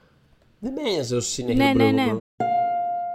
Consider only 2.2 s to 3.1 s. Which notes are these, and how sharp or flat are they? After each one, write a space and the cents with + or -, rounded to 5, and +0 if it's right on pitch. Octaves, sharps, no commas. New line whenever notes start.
F5 +10